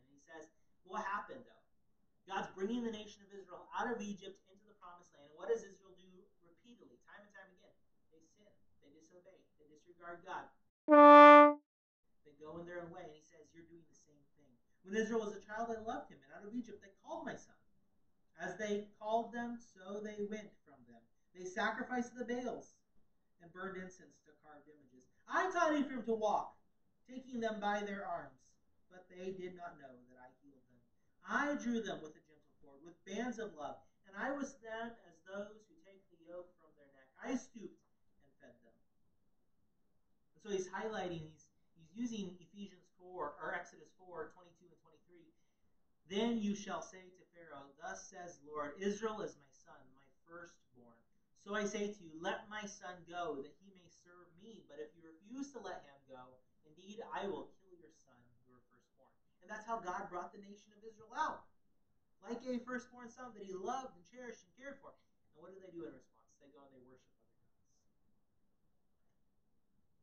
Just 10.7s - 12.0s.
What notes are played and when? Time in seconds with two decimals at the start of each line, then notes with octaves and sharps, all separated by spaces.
10.90 D4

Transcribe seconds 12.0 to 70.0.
they go in their own way. And he says, You're doing the same thing. When Israel was a child, I loved him, and out of Egypt they called my son. As they called them, so they went from them. They sacrificed the Baals and burned incense to carved images. I taught Ephraim to walk, taking them by their arms, but they did not know that I healed them. I drew them with a gentle cord, with bands of love, and I was them as those who take the yoke from their neck. I stooped and fed them. And so he's highlighting, he's, he's using Ephesians 4, or Exodus 4, 22 and 23 then you shall say to Pharaoh, Thus says Lord, Israel is my son, my firstborn. So I say to you, Let my son go, that he may serve me. But if you refuse to let him go, indeed I will kill your son, your firstborn. And that's how God brought the nation of Israel out. Like a firstborn son that he loved and cherished and cared for. And what do they do in response? They go and they worship